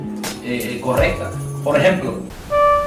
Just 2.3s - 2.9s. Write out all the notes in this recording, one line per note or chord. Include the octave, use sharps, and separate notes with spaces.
D5